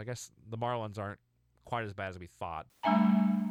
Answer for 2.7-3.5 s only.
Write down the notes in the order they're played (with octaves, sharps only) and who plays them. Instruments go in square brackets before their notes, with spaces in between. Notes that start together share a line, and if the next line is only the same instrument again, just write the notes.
[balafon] G3 A3 D4 E5 G#5 A#5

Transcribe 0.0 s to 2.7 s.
guess the Marlins aren't quite as bad as we thought,